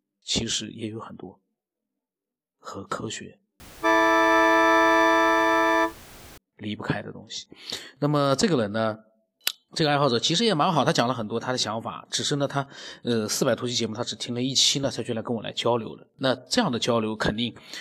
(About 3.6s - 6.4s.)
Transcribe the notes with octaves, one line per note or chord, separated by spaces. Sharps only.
E4 A4 D6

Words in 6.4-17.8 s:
离不开的东西。那么这个人呢，这个爱好者其实也蛮好，他讲了很多他的想法。只是呢，他呃四百多期节目，他只听了一期呢，才就来跟我来交流了。那这样的交流肯定